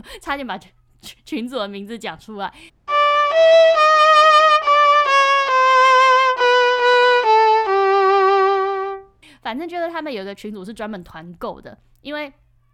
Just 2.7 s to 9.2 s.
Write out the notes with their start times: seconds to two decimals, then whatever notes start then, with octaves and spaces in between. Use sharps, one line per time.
2.91 D5
3.33 E5
3.78 D#5
4.64 D5
5.08 C#5
5.51 C5
6.38 B4
6.82 B4
7.25 A4
7.69 G4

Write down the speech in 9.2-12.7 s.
反正就是他们有一个群组是专门团购的，因为。